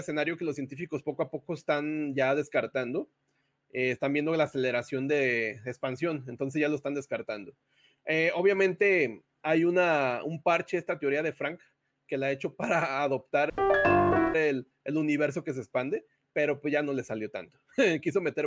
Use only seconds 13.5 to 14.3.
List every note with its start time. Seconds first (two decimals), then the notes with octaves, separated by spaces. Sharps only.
13.58 G4
13.70 D5 G#6
13.85 G1 F4 E7
14.12 E4 F#4